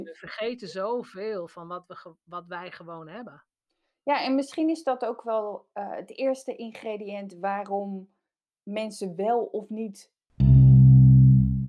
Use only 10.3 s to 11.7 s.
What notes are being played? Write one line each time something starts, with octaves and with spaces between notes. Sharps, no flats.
C2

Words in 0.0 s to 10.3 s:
We vergeten zoveel van wat, we, wat wij gewoon hebben. Ja, en misschien is dat ook wel uh, het eerste ingrediënt waarom mensen wel of niet